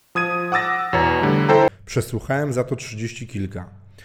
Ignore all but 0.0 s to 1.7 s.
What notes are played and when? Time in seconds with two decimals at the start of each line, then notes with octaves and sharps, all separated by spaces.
0.15 F3 D#6 G#6 D#7
0.52 F#5 D6 E6 A6 A#6
0.93 E2 B2 B4 C#5 A#5 A6
1.21 D3 G3 A3
1.49 E4 A4 C5 G5 A#5